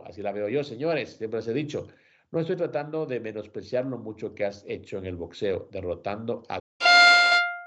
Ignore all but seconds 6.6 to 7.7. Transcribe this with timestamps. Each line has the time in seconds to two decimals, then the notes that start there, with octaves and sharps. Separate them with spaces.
6.82 F5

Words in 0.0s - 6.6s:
Así la veo yo, señores. Siempre les he dicho. No estoy tratando de menospreciar lo mucho que has hecho en el boxeo, derrotando a